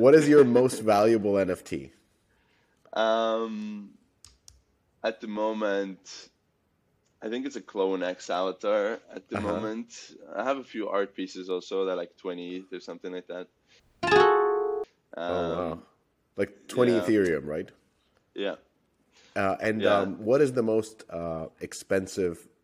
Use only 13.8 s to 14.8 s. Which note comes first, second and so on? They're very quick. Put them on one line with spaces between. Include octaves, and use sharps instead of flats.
F4 A5 G#4 F#4 A4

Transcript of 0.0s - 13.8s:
What is your most valuable NFT? Um, at the moment, I think it's a Clone X avatar. At the Uh-huh. moment, I have a few art pieces also that are like twenty or something like that.